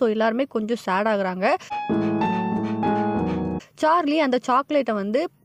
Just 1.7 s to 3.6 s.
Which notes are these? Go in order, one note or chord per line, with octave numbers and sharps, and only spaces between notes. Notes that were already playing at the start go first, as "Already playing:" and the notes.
Already playing: G#5
A2 E3 G#3
A2 F#3 A5
A2 G#3
A2 G#3 G#5
E2 D#3 F#3